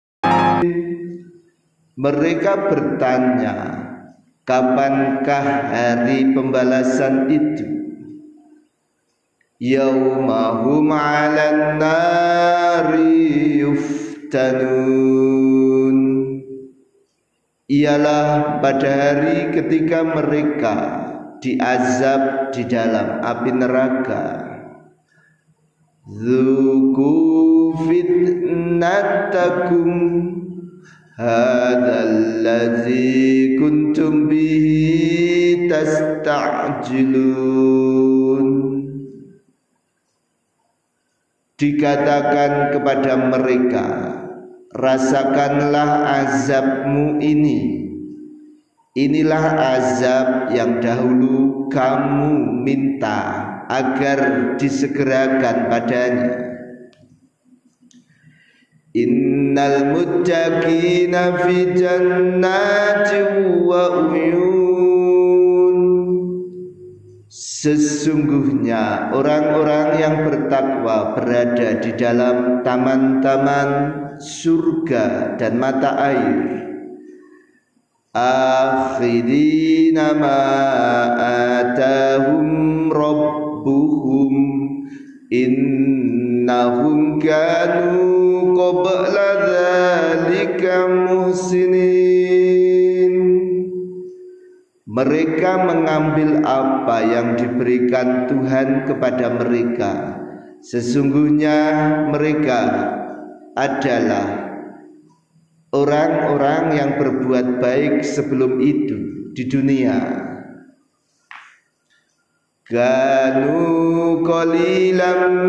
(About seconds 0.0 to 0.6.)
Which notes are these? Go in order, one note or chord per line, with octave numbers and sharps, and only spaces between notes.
G#1 G#2 F3 C4 G#5
A#5
G#5